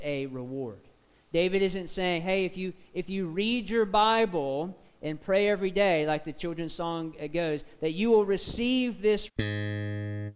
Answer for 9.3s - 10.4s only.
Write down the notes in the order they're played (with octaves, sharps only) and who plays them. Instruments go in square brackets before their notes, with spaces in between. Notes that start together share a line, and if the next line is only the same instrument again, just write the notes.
[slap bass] G#2